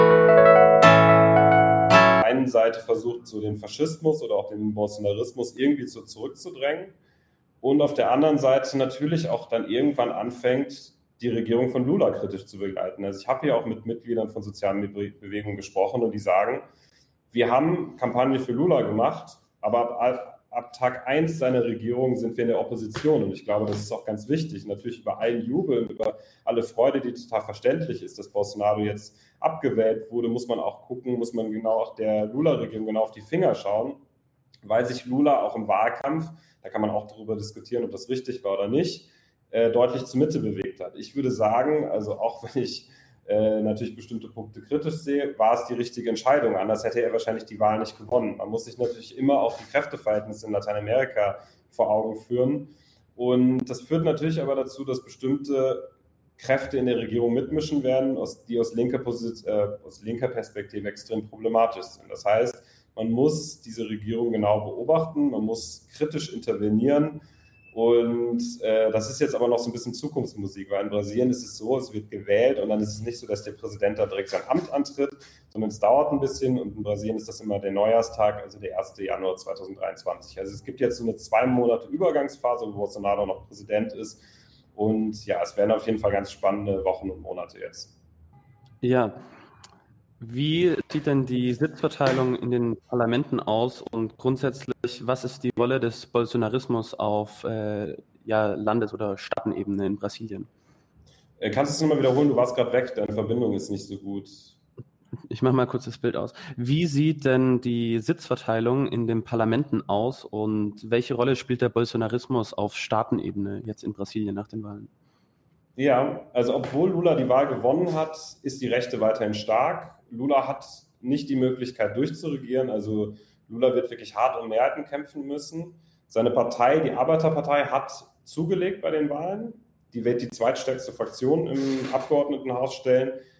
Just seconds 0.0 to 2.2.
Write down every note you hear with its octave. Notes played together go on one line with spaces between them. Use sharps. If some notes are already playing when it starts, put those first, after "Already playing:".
Already playing: E3 A3 F#4 A4 B4
B4
E5
C#5
E5
F#5
A2 E3 C#4 A4 E5
E5
F#5
F#5
F#3 C#4 E4 A4 E5